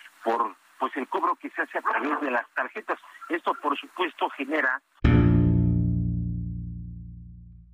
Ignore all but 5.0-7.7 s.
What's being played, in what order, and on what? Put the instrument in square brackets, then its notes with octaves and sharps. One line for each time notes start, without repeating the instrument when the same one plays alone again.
[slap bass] A#1 E2 A#2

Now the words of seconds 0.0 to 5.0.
por pues el cobro que se hace a través de las tarjetas. Esto, por supuesto, genera